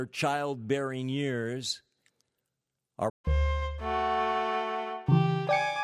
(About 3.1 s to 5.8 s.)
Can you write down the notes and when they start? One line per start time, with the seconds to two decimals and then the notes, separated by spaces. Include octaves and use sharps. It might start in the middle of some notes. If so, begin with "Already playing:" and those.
3.27 D2 C5
3.81 A3 F#4
5.08 C#3 E3 G4
5.49 D5 G5 G#5 D6 C#7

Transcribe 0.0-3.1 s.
childbearing years are